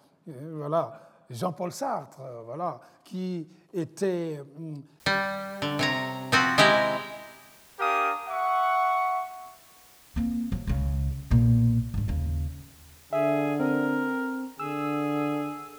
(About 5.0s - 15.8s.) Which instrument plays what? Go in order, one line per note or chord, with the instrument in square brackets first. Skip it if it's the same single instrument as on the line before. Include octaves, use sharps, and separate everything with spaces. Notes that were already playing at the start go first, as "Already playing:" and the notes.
[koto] G3
D3
C3 C#5 A#5
F3 C4 F#4
G#3 E4 G4 A#5
[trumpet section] D4 G4 A#4 F5 G#5 D#6
E5 F#5 C#6
[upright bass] A#3 C4
F3 F#3
C#2 C#3
B1 A#2
G#2 D3
D#2 C#3
[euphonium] D3 [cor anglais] G#4 [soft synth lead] E5
[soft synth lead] C4 [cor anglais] A#4
[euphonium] D3 [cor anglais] G#4 [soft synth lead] E6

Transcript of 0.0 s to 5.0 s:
Voilà, Jean-Paul Sartre, euh, voilà, qui était hum,